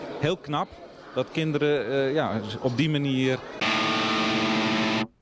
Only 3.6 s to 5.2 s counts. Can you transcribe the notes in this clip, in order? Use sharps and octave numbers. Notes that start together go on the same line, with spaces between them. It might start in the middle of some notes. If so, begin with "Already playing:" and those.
D#2 A2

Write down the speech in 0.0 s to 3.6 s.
heel knap dat kinderen ja, op die manier